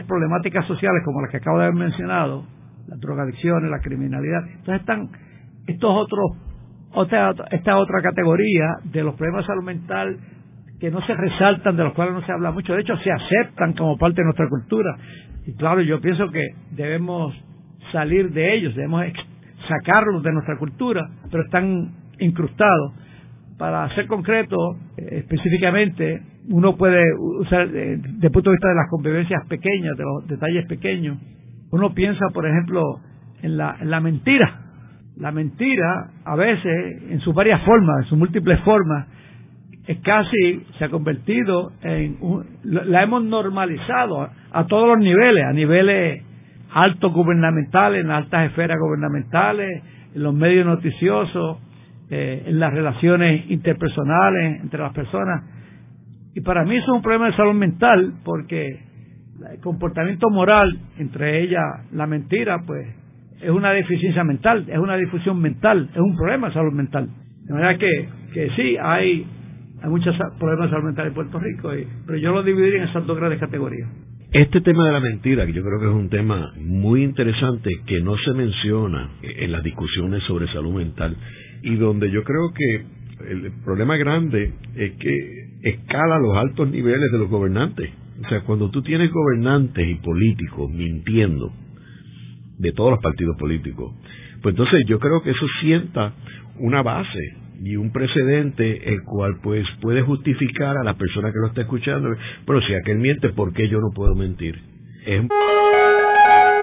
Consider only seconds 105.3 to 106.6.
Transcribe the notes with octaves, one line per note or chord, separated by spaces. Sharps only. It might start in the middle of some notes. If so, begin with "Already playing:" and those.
Already playing: G#4
D5
D#5
F#5
G#5
G#5
G#4 F#5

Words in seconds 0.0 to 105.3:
problemáticas sociales como las que acabo de haber mencionado, las drogadicciones, la criminalidad. Entonces están estos otros otra, esta otra categoría de los problemas de salud mental que no se resaltan, de los cuales no se habla mucho, de hecho se aceptan como parte de nuestra cultura. Y claro, yo pienso que debemos salir de ellos, debemos sacarlos de nuestra cultura, pero están incrustados. para ser concreto, eh, específicamente, uno puede usar, eh, desde el punto de vista de las convivencias pequeñas, de los detalles pequeños, uno piensa, por ejemplo, en la, en la mentira. La mentira, a veces, en sus varias formas, en sus múltiples formas, es casi, se ha convertido en, la hemos normalizado a, todos los niveles, a niveles altos gubernamentales, en altas esferas gubernamentales, en los medios noticiosos, eh, en las relaciones interpersonales entre las personas. Y para mí es un problema de salud mental, porque el comportamiento moral, entre ellas la mentira, pues es una deficiencia mental, es una difusión mental, es un problema de salud mental. De manera que, que sí, hay hay muchos problemas de salud mental en Puerto Rico, pero yo lo dividiría en esas dos grandes categorías. Este tema de la mentira, que yo creo que es un tema muy interesante que no se menciona en las discusiones sobre salud mental y donde yo creo que el problema grande es que escala los altos niveles de los gobernantes. O sea, cuando tú tienes gobernantes y políticos mintiendo de todos los partidos políticos, pues entonces yo creo que eso sienta una base y un precedente el cual pues puede justificar a la persona que lo está escuchando, pero si aquel miente, ¿por qué yo no puedo mentir? Es un